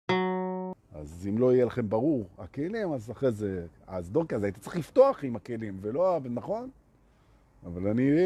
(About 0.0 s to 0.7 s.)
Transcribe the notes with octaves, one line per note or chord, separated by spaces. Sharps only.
F#3